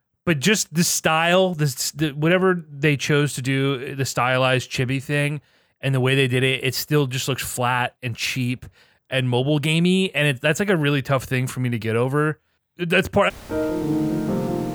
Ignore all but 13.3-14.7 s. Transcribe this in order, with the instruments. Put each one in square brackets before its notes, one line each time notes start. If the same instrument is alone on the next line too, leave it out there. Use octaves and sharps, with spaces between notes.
[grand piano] A2 A3 D#4 A#4 D#5
[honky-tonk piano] F3
D3
D#3
F3
[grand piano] C3 F3 A#3 [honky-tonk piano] G3
[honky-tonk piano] F4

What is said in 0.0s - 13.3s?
But just the style, this the, whatever they chose to do, the stylized chibi thing, and the way they did it, it still just looks flat and cheap and mobile gamey, and it, that's like a really tough thing for me to get over. That's part.